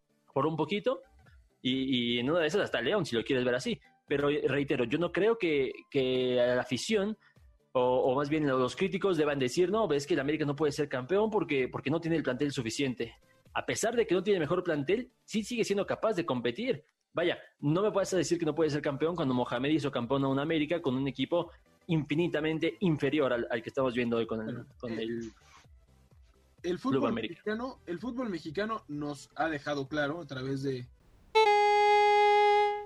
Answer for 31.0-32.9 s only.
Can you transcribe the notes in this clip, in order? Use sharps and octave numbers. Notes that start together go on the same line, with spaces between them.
A4
G#4